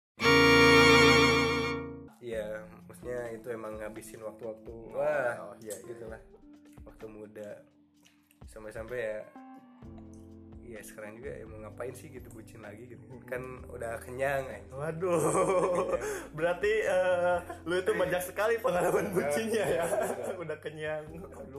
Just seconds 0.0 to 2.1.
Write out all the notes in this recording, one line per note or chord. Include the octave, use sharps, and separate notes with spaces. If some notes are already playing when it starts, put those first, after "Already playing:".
E2 C#3 A#4 C#6 D6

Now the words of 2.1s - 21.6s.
iya maksudnya itu emang ngabisin waktu-waktu. Wah oh, iya, iya. gitulah. Waktu muda. Sampai-sampai ya Iya sekarang juga ya mau ngapain sih gitu bucin lagi gitu. Kan udah kenyang eh. Waduh, berarti eh, lu itu banyak sekali pengalaman bucinnya ya. Udah kenyang. lu